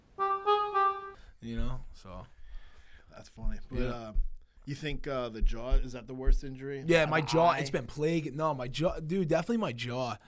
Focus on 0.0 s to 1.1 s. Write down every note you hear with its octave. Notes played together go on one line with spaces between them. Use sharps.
G4
G#4
G4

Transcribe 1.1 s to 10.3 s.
you know. So That's funny. But Yeah. uh, you think uh, the jaw is that the worst injury? yeah, my jaw. It's been plagued. No, my jaw, dude, definitely my jaw.